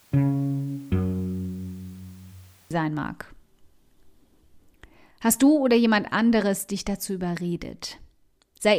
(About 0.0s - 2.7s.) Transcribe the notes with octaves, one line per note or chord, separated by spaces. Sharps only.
C#3
F#2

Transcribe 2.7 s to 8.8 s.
sein mag. Hast du oder jemand anderes dich dazu überredet? Sei